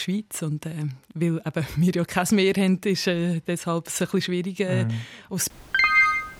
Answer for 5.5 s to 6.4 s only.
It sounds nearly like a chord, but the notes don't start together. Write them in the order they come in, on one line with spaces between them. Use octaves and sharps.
G6 C7 D#6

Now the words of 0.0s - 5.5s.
Schweiz und äh, weil eben wir ja kein Meer haben, ist äh, deshalb es ein bisschen schwierig, mhm. aufs